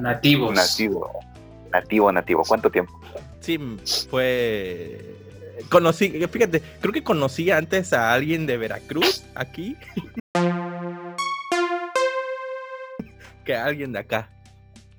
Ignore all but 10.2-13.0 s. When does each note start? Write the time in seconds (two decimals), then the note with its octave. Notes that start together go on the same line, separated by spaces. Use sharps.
10.35 F3
11.18 C#6
11.52 F4
11.96 C5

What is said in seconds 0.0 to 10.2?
Nativos. Nativo. Nativo, nativo. ¿Cuánto tiempo? Sí, fue conocí, fíjate, creo que conocí antes a alguien de Veracruz aquí